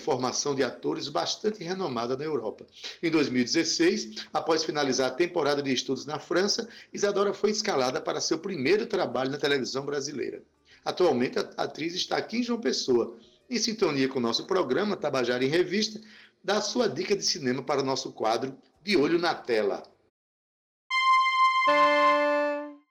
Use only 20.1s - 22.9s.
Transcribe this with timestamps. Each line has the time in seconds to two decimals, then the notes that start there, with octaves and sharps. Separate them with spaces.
20.90 C6
21.68 D4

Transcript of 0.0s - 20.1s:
formação de atores bastante renomada na Europa. Em 2016, após finalizar a temporada de estudos na França, Isadora foi escalada para seu primeiro trabalho na televisão brasileira. Atualmente, a atriz está aqui em João Pessoa, em sintonia com o nosso programa Tabajara em Revista, dá sua dica de cinema para o nosso quadro De Olho na Tela.